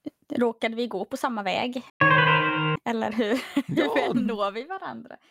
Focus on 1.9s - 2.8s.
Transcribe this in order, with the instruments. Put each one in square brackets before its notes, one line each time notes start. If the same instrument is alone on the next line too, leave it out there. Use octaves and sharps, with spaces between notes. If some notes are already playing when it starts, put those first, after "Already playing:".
[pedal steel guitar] D#3 C#5
C5
B4
A#4 C5
D#3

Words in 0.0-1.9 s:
Råkade vi gå på samma väg?